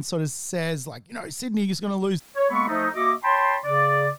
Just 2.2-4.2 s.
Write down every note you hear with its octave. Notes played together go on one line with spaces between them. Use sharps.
C#5
G#3 A#3 B3 A4 B5 C#6
F3 A3 D#4
A#3 F#4 D#5 E5 D6
C#5 G5 A5 B5 C6
C#3 D5